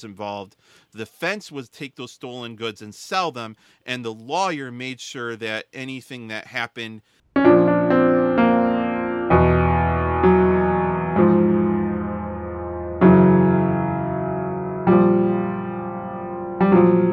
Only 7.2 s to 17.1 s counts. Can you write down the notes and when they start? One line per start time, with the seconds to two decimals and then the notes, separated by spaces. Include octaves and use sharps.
7.36 C#4
7.44 A#2 F3 D4
7.68 D4
7.90 C4
8.38 A#3
9.30 E2 B2
10.23 F#3
11.16 G#2 F3
13.01 F#2 C#3 E3 F#3
14.87 A#2 F3 G3
16.61 G3
16.72 A#2 F3 F#3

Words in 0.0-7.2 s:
involved. The fence was take those stolen goods and sell them, and the lawyer made sure that anything that happened